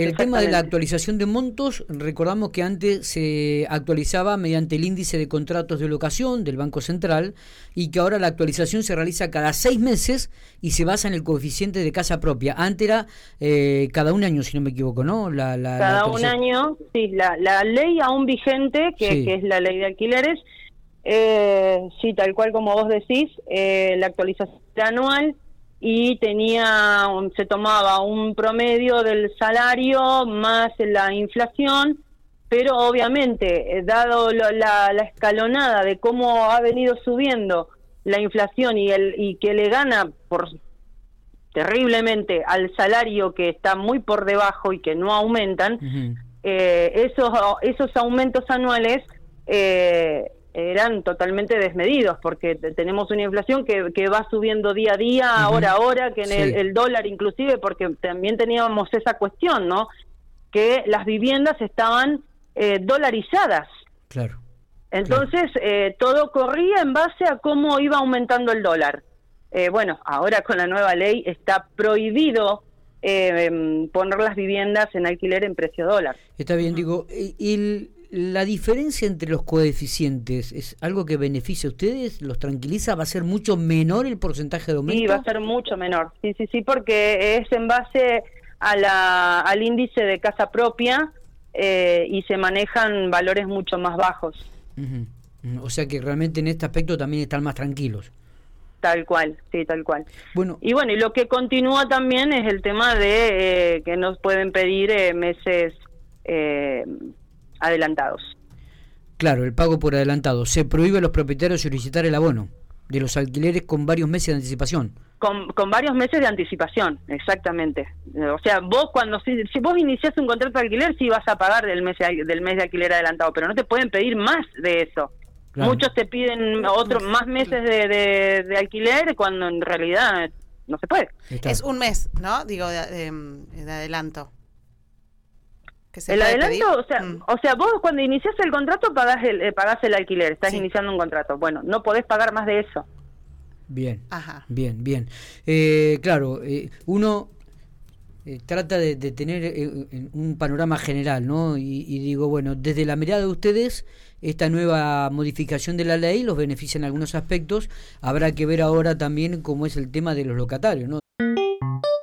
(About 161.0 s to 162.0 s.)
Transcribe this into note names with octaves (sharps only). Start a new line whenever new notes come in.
A#3
G4
C3
D5